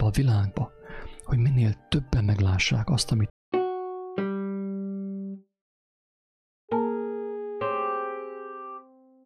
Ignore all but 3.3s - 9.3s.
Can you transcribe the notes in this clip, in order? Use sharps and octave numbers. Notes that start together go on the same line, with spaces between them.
F#4
G3
A#3 G#4 A#4 G#5 A5
C4 G4 C#5